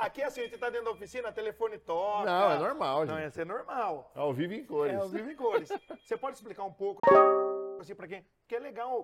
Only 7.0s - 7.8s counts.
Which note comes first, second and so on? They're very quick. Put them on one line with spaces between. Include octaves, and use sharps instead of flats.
A#5 C#5 G4 D#5